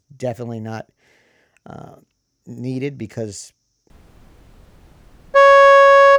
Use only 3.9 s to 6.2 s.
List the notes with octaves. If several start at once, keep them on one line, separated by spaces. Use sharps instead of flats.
C#5